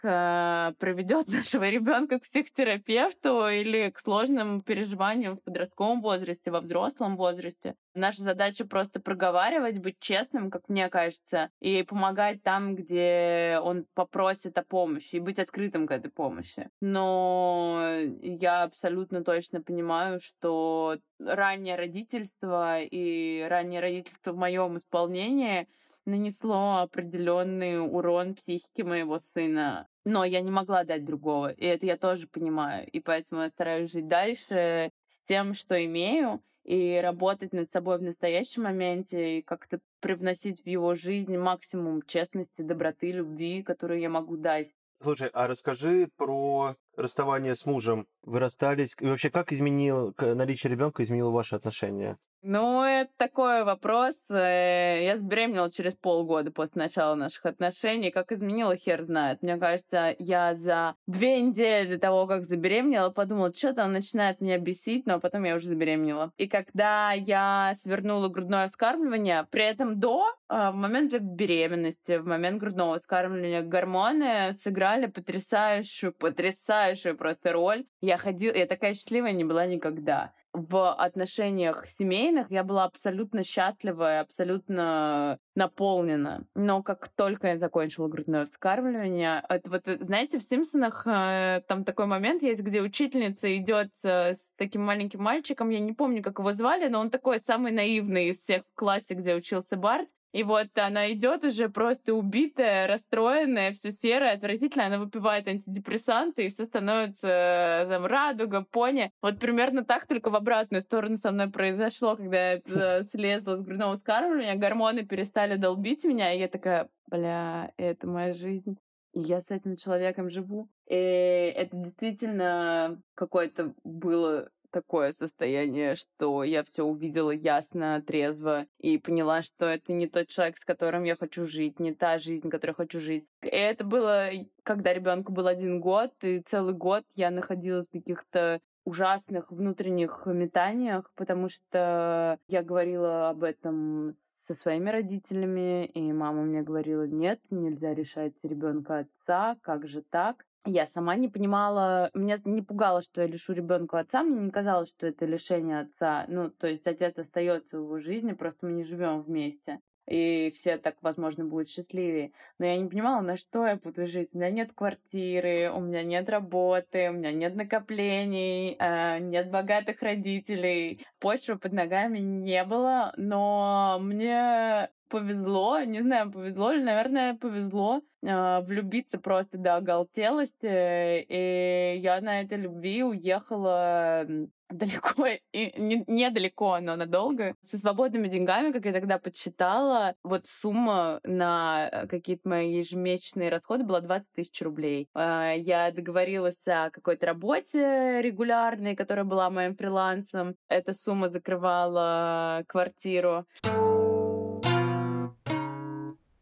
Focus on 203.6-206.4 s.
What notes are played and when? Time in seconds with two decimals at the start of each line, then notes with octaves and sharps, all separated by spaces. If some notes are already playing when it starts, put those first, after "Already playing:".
203.64 G2 A3
204.63 B2 F3 F4
205.46 C#3 D#4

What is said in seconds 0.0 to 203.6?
э, приведет нашего ребенка к психотерапевту или к сложным переживаниям в подростковом возрасте, во взрослом возрасте. Наша задача просто проговаривать, быть честным, как мне кажется, и помогать там, где он попросит о помощи, и быть открытым к этой помощи. Но я абсолютно точно понимаю, что раннее родительство и раннее родительство в моем исполнении нанесло определенный урон психике моего сына. Но я не могла дать другого, и это я тоже понимаю. И поэтому я стараюсь жить дальше с тем, что имею, и работать над собой в настоящем моменте, и как-то привносить в его жизнь максимум честности, доброты, любви, которую я могу дать. Слушай, а расскажи про расставание с мужем. Вы расстались, и вообще как изменил наличие ребенка изменило ваши отношения? Ну, это такой вопрос. Э, я забеременела через полгода после начала наших отношений. Как изменила, хер знает. Мне кажется, я за две недели до того, как забеременела, подумала, что-то он начинает меня бесить, но потом я уже забеременела. И когда я свернула грудное вскармливание, при этом до, э, в момент беременности, в момент грудного вскармливания, гормоны сыграли потрясающую, потрясающую просто роль. Я ходила, я такая счастливая не была никогда в отношениях семейных я была абсолютно счастлива и абсолютно наполнена. Но как только я закончила грудное вскармливание, это вот, знаете, в «Симпсонах» э, там такой момент есть, где учительница идет э, с таким маленьким мальчиком, я не помню, как его звали, но он такой самый наивный из всех в классе, где учился Барт, и вот она идет уже просто убитая, расстроенная, все серое, отвратительно. Она выпивает антидепрессанты, и все становится э, там радуга, пони. Вот примерно так, только в обратную сторону со мной произошло, когда я э, слезла с грудного вскармливания, гормоны перестали долбить меня, и я такая, бля, это моя жизнь. И я с этим человеком живу. И это действительно какое-то было такое состояние, что я все увидела ясно, трезво и поняла, что это не тот человек, с которым я хочу жить, не та жизнь, которую я хочу жить. И это было, когда ребенку был один год, и целый год я находилась в каких-то ужасных внутренних метаниях, потому что я говорила об этом со своими родителями, и мама мне говорила, нет, нельзя решать ребенка отца, как же так? Я сама не понимала, меня не пугало, что я лишу ребенка отца, мне не казалось, что это лишение отца. Ну, то есть отец остается в его жизни, просто мы не живем вместе. и все так, возможно, будут счастливее. Но я не понимала, на что я буду жить. У меня нет квартиры, у меня нет работы, у меня нет накоплений, э, нет богатых родителей. Почвы под ногами не было, но мне повезло, не знаю, повезло ли, наверное, повезло э, влюбиться просто до оголтелости, и я на этой любви уехала далеко, и не, недалеко, но надолго. Со свободными деньгами, как я тогда подсчитала, вот сумма на э, какие-то мои ежемесячные расходы была 20 тысяч рублей. А, я договорилась о какой-то работе регулярной, которая была моим фрилансом. Эта сумма закрывала квартиру.